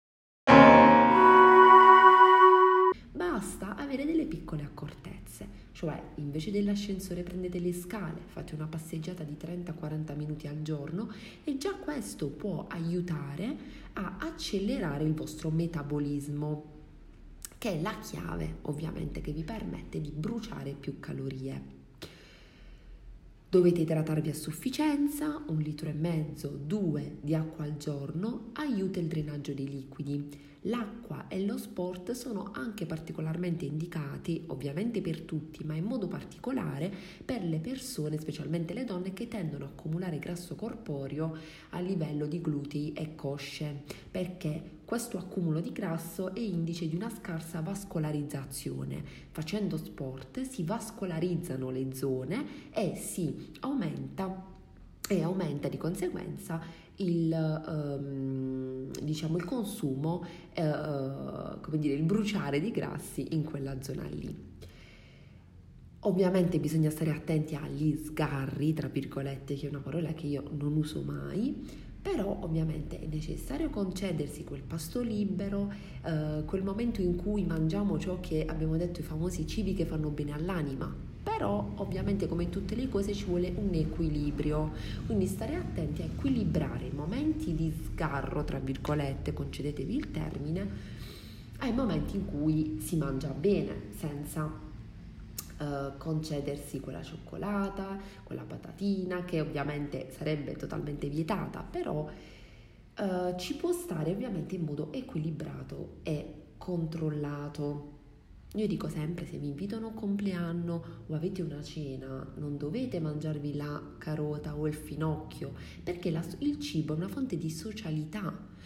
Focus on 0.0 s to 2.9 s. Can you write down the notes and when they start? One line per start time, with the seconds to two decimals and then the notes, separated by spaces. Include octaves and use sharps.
0.47 D#2 C4 C#4
1.08 F#4 B5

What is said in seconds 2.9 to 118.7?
basta avere delle piccole accortezze, cioè invece dell'ascensore prendete le scale, fate una passeggiata di 30-40 minuti al giorno e già questo può aiutare a accelerare il vostro metabolismo, che è la chiave ovviamente che vi permette di bruciare più calorie. Dovete idratarvi a sufficienza, un litro e mezzo, due di acqua al giorno aiuta il drenaggio dei liquidi. L'acqua e lo sport sono anche particolarmente indicati, ovviamente per tutti, ma in modo particolare per le persone, specialmente le donne, che tendono a accumulare grasso corporeo a livello di glutei e cosce, perché questo accumulo di grasso è indice di una scarsa vascolarizzazione. Facendo sport si vascolarizzano le zone e si aumenta e aumenta di conseguenza il, um, diciamo, il consumo, uh, come dire, il bruciare di grassi in quella zona lì. Ovviamente bisogna stare attenti agli sgarri, tra virgolette, che è una parola che io non uso mai, però ovviamente è necessario concedersi quel pasto libero, eh, quel momento in cui mangiamo ciò che abbiamo detto i famosi cibi che fanno bene all'anima, però ovviamente come in tutte le cose ci vuole un equilibrio, quindi stare attenti a equilibrare i momenti di sgarro, tra virgolette, concedetevi il termine, ai momenti in cui si mangia bene, senza Uh, concedersi quella cioccolata, quella patatina, che ovviamente sarebbe totalmente vietata, però uh, ci può stare ovviamente in modo equilibrato e controllato. Io dico sempre, se vi invitano a un compleanno o avete una cena, non dovete mangiarvi la carota o il finocchio, perché la, il cibo è una fonte di socialità.